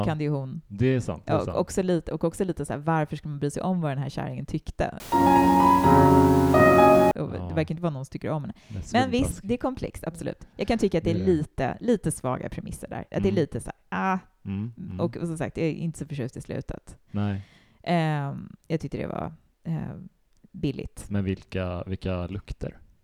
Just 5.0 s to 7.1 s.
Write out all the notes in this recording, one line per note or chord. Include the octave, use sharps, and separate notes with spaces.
F#2 F3 A#3 C#4 A#5
G#5
A#5
B5
F2 C#3 F#3 C#4 A#5
A#2 F#3 C#4 D#5
G#5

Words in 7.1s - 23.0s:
Ja. Det verkar inte vara någon som tycker om henne. Men visst, det är komplext, absolut. Jag kan tycka att det är lite, lite svaga premisser där. Att det är Mm. lite så här, ah, Mm, mm. och, och som sagt, jag är inte så förtjust i slutet. Nej, Ehm, jag tyckte det var eh, billigt. men vilka, vilka lukter?